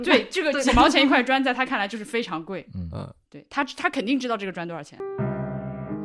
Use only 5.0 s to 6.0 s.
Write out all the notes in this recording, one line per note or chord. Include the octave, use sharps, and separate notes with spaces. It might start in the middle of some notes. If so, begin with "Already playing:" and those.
Already playing: G4
C#2 C3 G3
D#3 G#3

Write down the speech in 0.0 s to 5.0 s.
对这个几毛钱一块砖，在他看来就是非常贵。嗯嗯，对他，他肯定知道这个砖多少钱。